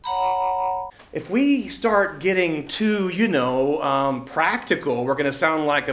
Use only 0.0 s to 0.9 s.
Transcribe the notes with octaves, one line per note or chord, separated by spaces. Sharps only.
C#5 F#5 A#5 B5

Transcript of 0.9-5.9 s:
if we start getting too, you know, um, practical, we're going to sound like a